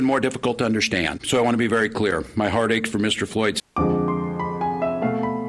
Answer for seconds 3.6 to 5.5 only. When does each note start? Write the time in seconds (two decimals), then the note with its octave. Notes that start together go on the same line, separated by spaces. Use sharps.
3.76 F2 D3 F3 G#3 D6
4.08 C6
4.39 B5
4.61 G#5
4.82 E5
5.02 B2 A3 F5
5.23 B5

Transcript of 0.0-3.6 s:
more difficult to understand. So I want to be very clear. My heart aches for Mr. Floyd's